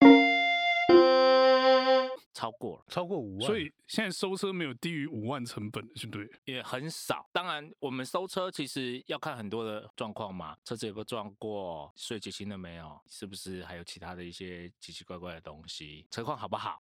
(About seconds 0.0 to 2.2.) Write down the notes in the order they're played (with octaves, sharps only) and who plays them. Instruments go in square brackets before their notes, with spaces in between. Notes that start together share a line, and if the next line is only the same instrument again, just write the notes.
[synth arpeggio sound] C#4 A#4 [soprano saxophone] F5
[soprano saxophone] C4 [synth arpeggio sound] F4